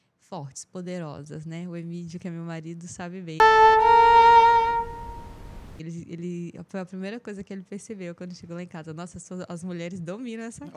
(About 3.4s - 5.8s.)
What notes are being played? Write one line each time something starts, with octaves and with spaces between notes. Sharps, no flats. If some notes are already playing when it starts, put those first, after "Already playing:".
Already playing: A4
A#4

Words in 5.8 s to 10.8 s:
Ele, ele foi a primeira coisa que ele percebeu quando chegou lá em casa. Nossa, as mulheres dominam essa casa.